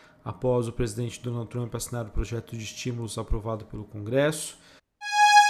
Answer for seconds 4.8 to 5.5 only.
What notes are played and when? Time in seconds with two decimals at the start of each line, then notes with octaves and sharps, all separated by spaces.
5.01 G#5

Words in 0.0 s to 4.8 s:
após o presidente Donald Trump assinar o projeto de estímulos aprovado pelo Congresso.